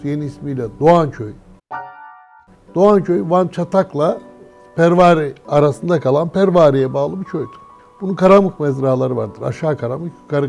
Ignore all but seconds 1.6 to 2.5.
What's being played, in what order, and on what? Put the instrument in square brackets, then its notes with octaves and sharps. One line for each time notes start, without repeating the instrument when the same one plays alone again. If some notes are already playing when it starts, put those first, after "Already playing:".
[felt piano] F#5 A5 A#5 D6 F6 F#6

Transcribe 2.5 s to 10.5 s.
Doğanköy, Van Çatak'la Pervari arasında kalan Pervari'ye bağlı bir köydü. Bunun Karamık mezraları vardır. Aşağı Karamık, yukarı